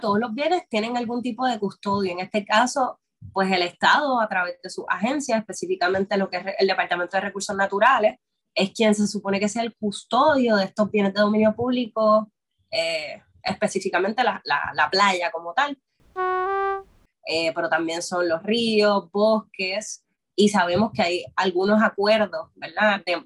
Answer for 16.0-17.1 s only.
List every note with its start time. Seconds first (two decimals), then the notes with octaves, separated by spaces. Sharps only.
16.17 F#4
16.46 G4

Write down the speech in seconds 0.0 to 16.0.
Todos los bienes tienen algún tipo de custodio. En este caso, pues el Estado, a través de sus agencias, específicamente lo que es el Departamento de Recursos Naturales, es quien se supone que sea el custodio de estos bienes de dominio público, eh, específicamente la, playa como tal,